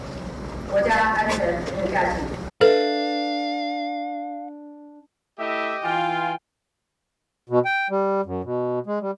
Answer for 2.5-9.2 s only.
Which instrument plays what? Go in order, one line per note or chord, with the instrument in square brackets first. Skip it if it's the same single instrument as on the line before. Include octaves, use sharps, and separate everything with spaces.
[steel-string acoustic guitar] D4 [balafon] A4 [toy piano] B4 E5 [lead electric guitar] F5
[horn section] A3 E4 E5 [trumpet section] G4 D#5
[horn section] E3 F4 [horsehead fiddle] G5 [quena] G#5
[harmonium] B2
G5
G3
F#2
B2
G#3
G3